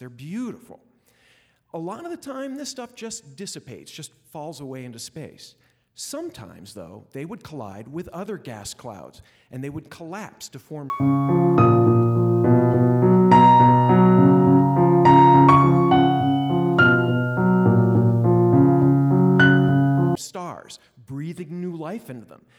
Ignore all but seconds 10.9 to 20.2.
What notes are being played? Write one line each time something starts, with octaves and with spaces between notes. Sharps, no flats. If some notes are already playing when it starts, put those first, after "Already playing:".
Already playing: C#6
C#3
F3
A#2 D#6
A#2
F3
B2
B2
F#3
B2 A#5
B2
F#3
C#3
C#3
F3
C#3 A#5
C#3
C#6
F3
C#3 F#5
C#3
F3
B2 F6
B2
F#3
A#2
A#2
F3
C#3
C#3
F#3
C#3 F#6
C#3
F3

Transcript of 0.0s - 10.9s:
They're beautiful. A lot of the time, this stuff just dissipates, just falls away into space. Sometimes, though, they would collide with other gas clouds and they would collapse to form